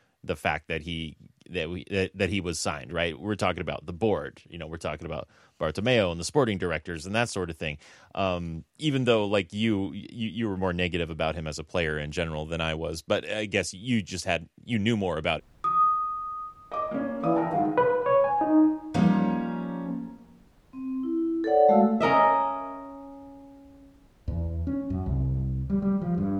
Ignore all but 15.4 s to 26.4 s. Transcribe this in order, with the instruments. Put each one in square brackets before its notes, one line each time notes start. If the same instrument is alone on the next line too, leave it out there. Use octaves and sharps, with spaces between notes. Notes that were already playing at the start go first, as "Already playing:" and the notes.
[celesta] D#6
[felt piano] D#5 D6
A#3 C#4
[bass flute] E3 [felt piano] D5 F5 D#6
[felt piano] A#4 G5 A5
[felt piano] D#3 F#3 G#3 [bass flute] F5
[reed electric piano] B4
C#5
G#5
D#4
[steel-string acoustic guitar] F3 G3 A#3 C#4 D#4 C#5
[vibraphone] C4
E4
A4 A#4 C#5 D5 F#5
G#3 A3 F#4 F5 E6
[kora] C#4 A#4 D#5 E5
[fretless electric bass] E2
C#4
F#2
C2
G3
G3
F3
G2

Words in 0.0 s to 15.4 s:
the fact that he that we that, that he was signed. Right. We're talking about the board. You know, we're talking about Bartomeu and the sporting directors and that sort of thing. Um, even though like you, you, you were more negative about him as a player in general than I was, but I guess you just had you knew more about